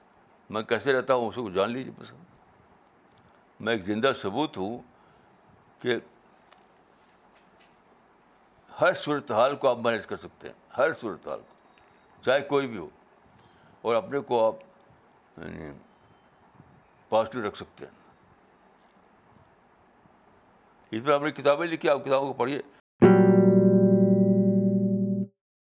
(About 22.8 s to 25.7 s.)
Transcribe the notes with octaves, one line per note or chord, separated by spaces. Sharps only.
A#2 F#3 G3